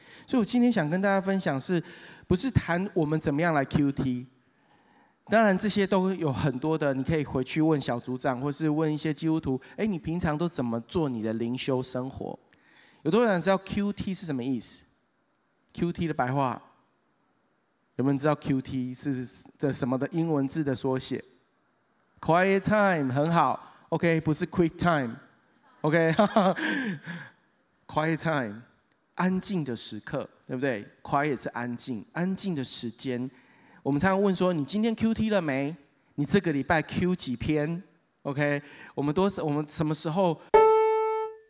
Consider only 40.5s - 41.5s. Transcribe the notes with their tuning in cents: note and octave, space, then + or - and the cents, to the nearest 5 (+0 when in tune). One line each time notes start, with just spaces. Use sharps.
A4 -5